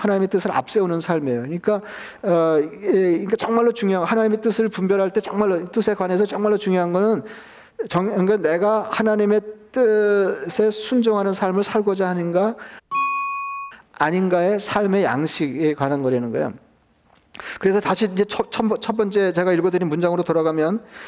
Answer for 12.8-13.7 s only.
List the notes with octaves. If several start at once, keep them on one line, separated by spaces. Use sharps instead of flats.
C#6 D#7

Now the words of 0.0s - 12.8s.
하나님의 뜻을 앞세우는 삶이에요. 그러니까, 어, 그러니까 정말로 중요한 하나님의 뜻을 분별할 때 정말로 뜻에 관해서 정말로 중요한 거는 정, 그러니까 내가 하나님의 뜻에 순종하는 삶을 살고자 하는가